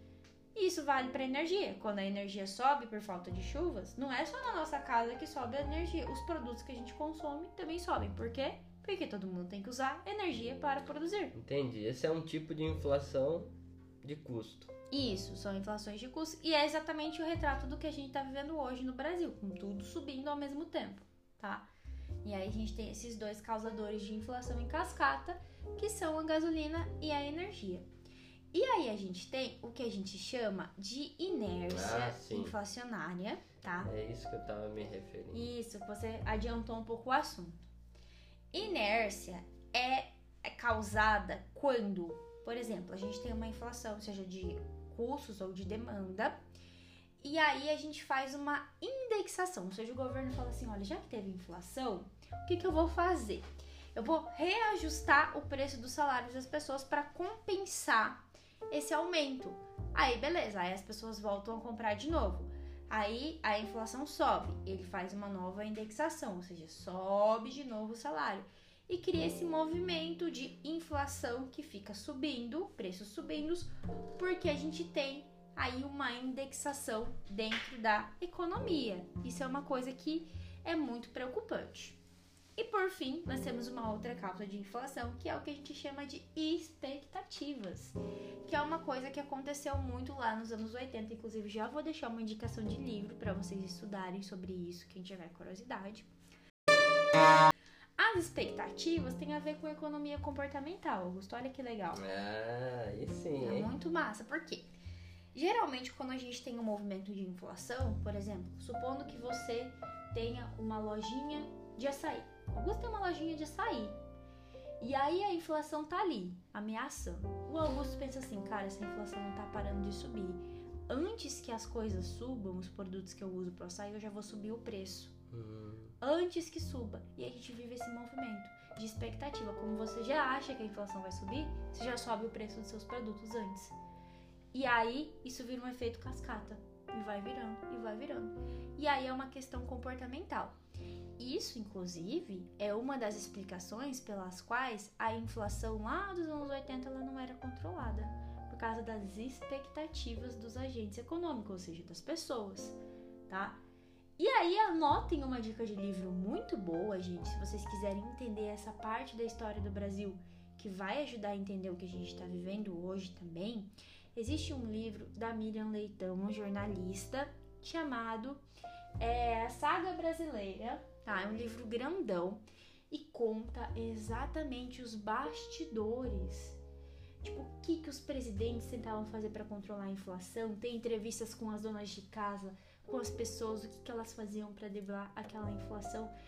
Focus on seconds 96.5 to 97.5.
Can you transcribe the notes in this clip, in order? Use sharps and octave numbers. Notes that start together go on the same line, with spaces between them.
D5
D#3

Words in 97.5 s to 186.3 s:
As expectativas têm a ver com economia comportamental, Augusto, olha que legal. Ah, aí sim, É muito massa. Por quê? Geralmente, quando a gente tem um movimento de inflação, por exemplo, supondo que você tenha uma lojinha de açaí. Augusto tem uma lojinha de açaí. E aí a inflação tá ali, ameaçando. O Augusto pensa assim, cara, essa inflação não tá parando de subir. Antes que as coisas subam, os produtos que eu uso pro açaí, eu já vou subir o preço Hum, antes que suba. E a gente vive esse movimento de expectativa. Como você já acha que a inflação vai subir, você já sobe o preço dos seus produtos antes. E aí isso vira um efeito cascata. E vai virando, e vai virando. E aí é uma questão comportamental. Isso, inclusive, é uma das explicações pelas quais a inflação lá dos anos 80 ela não era controlada. Por causa das expectativas dos agentes econômicos, ou seja, das pessoas, tá? E aí anotem uma dica de livro muito boa, gente, se vocês quiserem entender essa parte da história do Brasil que vai ajudar a entender o que a gente está vivendo hoje também. Existe um livro da Miriam Leitão, uma jornalista, chamado é, A Saga Brasileira, tá? É um livro grandão e conta exatamente os bastidores. Tipo, o que, que os presidentes tentavam fazer para controlar a inflação? Tem entrevistas com as donas de casa, com as pessoas, o que, que elas faziam para driblar aquela inflação.